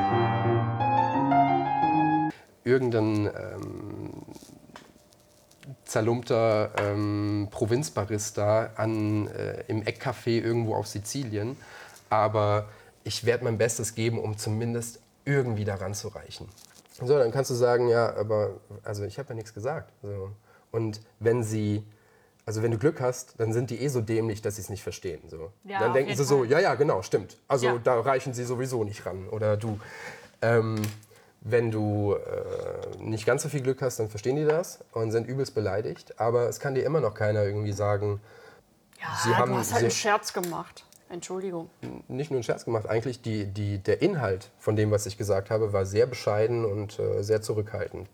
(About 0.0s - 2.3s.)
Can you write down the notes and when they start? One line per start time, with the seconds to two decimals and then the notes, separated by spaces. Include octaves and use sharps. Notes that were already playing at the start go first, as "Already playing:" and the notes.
Already playing: G2 G5
0.11 A#2
0.45 A#2
0.80 C4 G#5
0.97 A5
1.13 C#3 A#5
1.31 F5
1.48 F4 G5
1.65 G#5
1.82 D#3 G#5
1.99 G#5